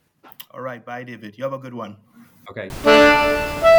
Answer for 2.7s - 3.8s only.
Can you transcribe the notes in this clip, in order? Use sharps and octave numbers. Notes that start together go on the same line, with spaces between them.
A3 D4
E5